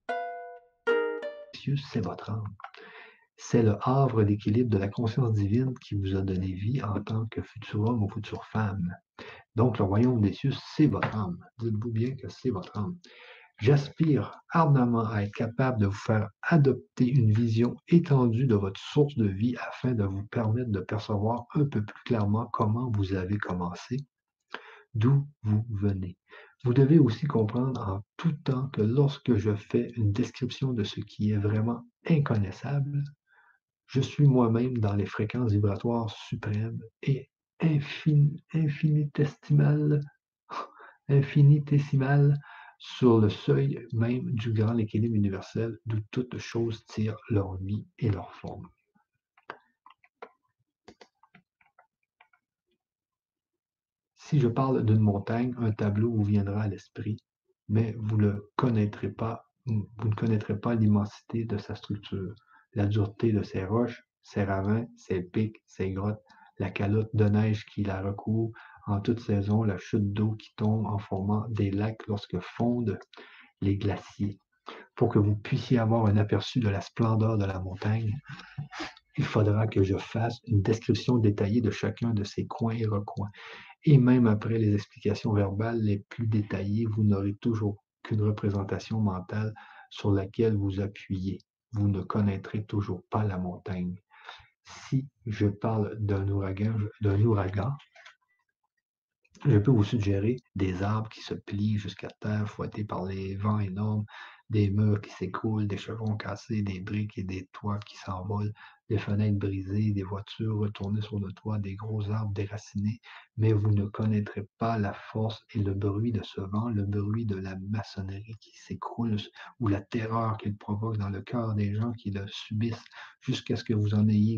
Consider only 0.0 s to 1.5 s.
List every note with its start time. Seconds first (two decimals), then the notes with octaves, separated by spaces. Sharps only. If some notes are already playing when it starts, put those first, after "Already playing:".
0.09 B4 F5
0.87 D#4 G#4 A#4
1.22 D5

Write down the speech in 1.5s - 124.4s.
cieux, c'est votre âme. C'est le havre d'équilibre de la conscience divine qui vous a donné vie en tant que futur homme ou future femme. Donc, le royaume des cieux, c'est votre âme. Dites-vous bien que c'est votre âme. J'aspire ardemment à être capable de vous faire adopter une vision étendue de votre source de vie afin de vous permettre de percevoir un peu plus clairement comment vous avez commencé, d'où vous venez. Vous devez aussi comprendre en tout temps que lorsque je fais une description de ce qui est vraiment inconnaissable, je suis moi-même dans les fréquences vibratoires suprêmes et infinitésimales, infinitésimales sur le seuil même du grand équilibre universel d'où toutes choses tirent leur vie et leur forme. Si je parle d'une montagne, un tableau vous viendra à l'esprit, mais vous ne connaîtrez pas, vous ne connaîtrez pas l'immensité de sa structure, la dureté de ses roches, ses ravins, ses pics, ses grottes, la calotte de neige qui la recouvre, en toute saison la chute d'eau qui tombe en formant des lacs lorsque fondent les glaciers. Pour que vous puissiez avoir un aperçu de la splendeur de la montagne, il faudra que je fasse une description détaillée de chacun de ces coins et recoins. Et même après les explications verbales les plus détaillées, vous n'aurez toujours qu'une représentation mentale sur laquelle vous appuyez. Vous ne connaîtrez toujours pas la montagne. Si je parle d'un ouragan, je peux vous suggérer des arbres qui se plient jusqu'à terre, fouettés par les vents énormes, des murs qui s'écroulent, des chevrons cassés, des briques et des toits qui s'envolent, des fenêtres brisées, des voitures retournées sur le toit, des gros arbres déracinés, mais vous ne connaîtrez pas la force et le bruit de ce vent, le bruit de la maçonnerie qui s'écroule ou la terreur qu'il provoque dans le cœur des gens qui le subissent jusqu'à ce que vous en ayez